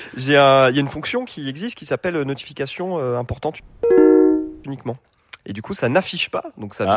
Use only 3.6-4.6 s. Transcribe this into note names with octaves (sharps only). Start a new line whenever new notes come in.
A#4
F#4
D#4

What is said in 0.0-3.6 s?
j'ai un- il y a une fonction qui existe qui s'appelle euh, notification euh, importante